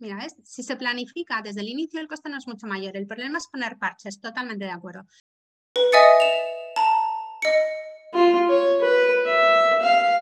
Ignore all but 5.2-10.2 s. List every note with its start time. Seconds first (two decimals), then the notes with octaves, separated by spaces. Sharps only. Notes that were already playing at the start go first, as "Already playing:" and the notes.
5.76 B4
5.92 D#5 E5 G#5 D#6 A6 C#7
6.20 E7 F7
6.76 A5 A#5
7.42 D#5 C#7
8.14 F4
8.49 C#5
8.81 B4
9.26 E5
9.82 F5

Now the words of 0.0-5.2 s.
Mira, si se planifica desde el inicio, el coste no es mucho mayor. El problema es poner parches, totalmente de acuerdo.